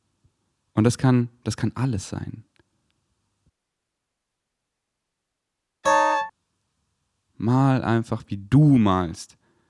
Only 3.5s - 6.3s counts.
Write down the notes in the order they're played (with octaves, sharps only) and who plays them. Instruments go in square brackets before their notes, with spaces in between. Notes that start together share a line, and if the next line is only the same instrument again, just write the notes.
[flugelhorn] D#4 [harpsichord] C#5 [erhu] A5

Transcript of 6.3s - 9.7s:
Mal einfach, wie du malst.